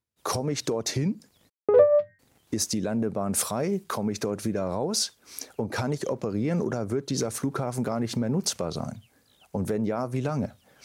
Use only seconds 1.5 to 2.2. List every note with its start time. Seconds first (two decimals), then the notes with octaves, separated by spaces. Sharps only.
1.69 G#4
1.74 B4
1.79 D5